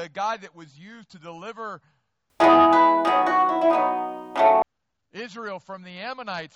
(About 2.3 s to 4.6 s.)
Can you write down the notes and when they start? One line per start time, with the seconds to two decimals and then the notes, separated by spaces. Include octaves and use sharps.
2.40 E3 G#3 B3 G#4
2.73 B4
3.05 D#3 F#3 B3 G#4
3.26 F#4
3.49 E4
3.61 E4
3.70 B2 F#3 B3 D#4
4.36 C#3 F#3 A3